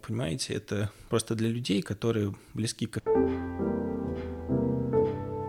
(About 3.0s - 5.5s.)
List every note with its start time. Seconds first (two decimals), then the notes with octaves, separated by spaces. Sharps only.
3.06 A4
3.15 F2 G4
3.59 E3 G3 A#3
4.04 E2
4.49 C3 E3 G3 A#3
4.93 G2 A4